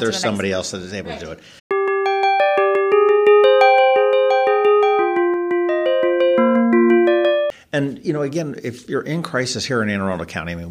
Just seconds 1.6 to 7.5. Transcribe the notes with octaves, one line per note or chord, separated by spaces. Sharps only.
G4
G4
G5
G5
D5
G4
G4
G#4
G#4
G#4
C5
G5
C5
G#4
C5
G5
G#4
G#4
G5
F4
F4
F4
F4
D#5
C5
F4
C5
A#3
A#3
F4
F4
D5
D5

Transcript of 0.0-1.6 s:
But there's the somebody else that is able right. to do it.